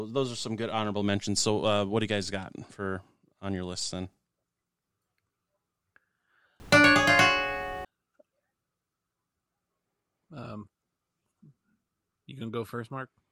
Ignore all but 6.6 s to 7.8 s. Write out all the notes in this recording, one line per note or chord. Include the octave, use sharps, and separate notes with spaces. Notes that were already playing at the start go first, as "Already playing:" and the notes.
D4
C#5
G#4
F4
F#4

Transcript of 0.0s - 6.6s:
those are some good honorable mentions. So uh, what do you guys got for on your list then?